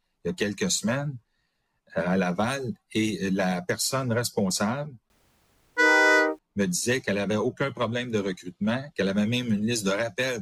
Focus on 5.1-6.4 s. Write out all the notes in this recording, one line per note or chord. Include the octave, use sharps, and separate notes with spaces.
D#4 G4 A#4 B4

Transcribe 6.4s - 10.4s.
me disait qu'elle avait aucun problème de recrutement, qu'elle avait même une liste de rappels